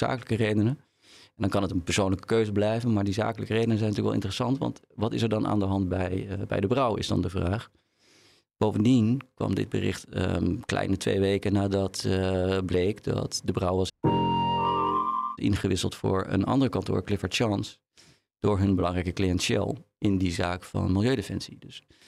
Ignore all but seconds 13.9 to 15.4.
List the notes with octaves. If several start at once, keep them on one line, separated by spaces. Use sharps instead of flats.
F1 A#5
B5 C6 D6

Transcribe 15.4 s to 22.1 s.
ingewisseld voor een ander kantoor, Clifford Chance, door hun belangrijke cliënt Shell in die zaak van Milieudefensie. Dus